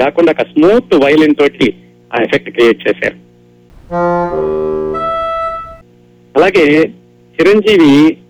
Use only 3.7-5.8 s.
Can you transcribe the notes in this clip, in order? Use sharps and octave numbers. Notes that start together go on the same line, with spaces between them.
F3
D#2
E5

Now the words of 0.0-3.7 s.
కాకుండా ఒక స్మూత్ వైలిన్ తోటి ఆ ఎఫెక్ట్ క్రియేట్ చేశారు.